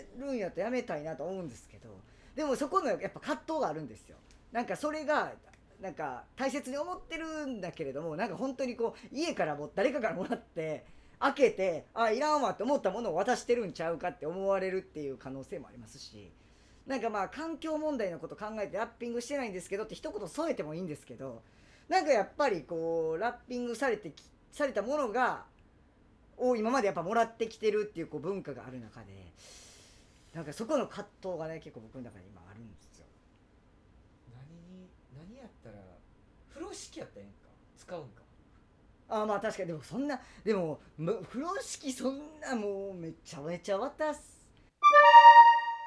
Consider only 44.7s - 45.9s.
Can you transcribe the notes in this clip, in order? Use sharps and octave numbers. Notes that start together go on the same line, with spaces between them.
D6
D5
A#5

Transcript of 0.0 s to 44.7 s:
るんやったらやめたいなと思うんですけど。でもそこのやっぱ葛藤があるんですよ。なんかそれがなんか大切に思ってるんだけれどもなんか本当にこう家からも誰かからもらって開けてあいらんわって思ったものを渡してるんちゃうかって思われるっていう可能性もありますし。なんかまあ環境問題のこと考えてラッピングしてないんですけどって一言添えてもいいんですけどなんかやっぱりこうラッピングされてきされたものがを今までやっぱもらってきてるっていうこう文化がある中でなんかそこの葛藤がね結構僕の中で今あるんですよ。何に何やったら風呂敷やったらええんか？使うんか？あーまあ確かにでもそんなでもむ風呂敷そんなもうめちゃめちゃ渡す。